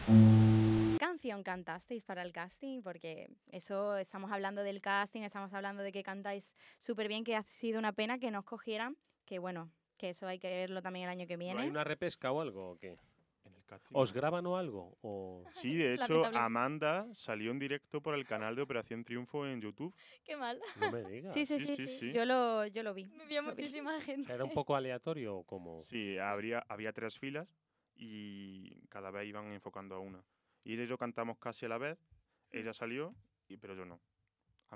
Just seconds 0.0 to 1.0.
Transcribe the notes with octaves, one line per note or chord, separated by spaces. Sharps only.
A2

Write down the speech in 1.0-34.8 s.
canción cantasteis para el casting? Porque eso, estamos hablando del casting, estamos hablando de que cantáis súper bien, que ha sido una pena que nos cogieran, que bueno, que eso hay que verlo también el año que ¿No viene. ¿Hay una repesca o algo o qué? Casting. ¿Os graban o algo? O... Sí, de hecho. Amanda salió en directo por el canal de Operación Triunfo en YouTube. Qué mal. No me digas. Sí, sí, Sí, sí, sí, sí, sí. Yo, lo, yo lo vi. Me vio muchísima gente. ¿Era un poco aleatorio o como...? Sí, Habría, había tres filas y cada vez iban enfocando a una. Y yo cantamos casi a la vez. Ella salió, y, pero yo no. A